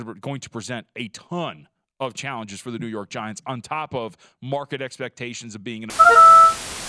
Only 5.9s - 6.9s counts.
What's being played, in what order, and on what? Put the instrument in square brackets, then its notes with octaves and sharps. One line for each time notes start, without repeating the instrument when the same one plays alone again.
[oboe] E5
F5
A#4
E5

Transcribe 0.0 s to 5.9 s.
going to present a ton of challenges for the New York Giants on top of market expectations of being an